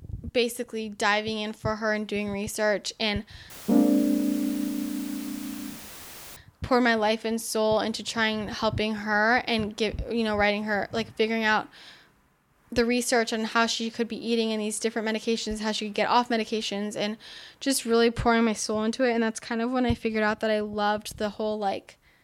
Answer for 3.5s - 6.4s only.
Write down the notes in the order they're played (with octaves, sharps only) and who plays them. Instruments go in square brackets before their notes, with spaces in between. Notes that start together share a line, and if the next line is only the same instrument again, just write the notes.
[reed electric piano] G#3 A#3 C4 D4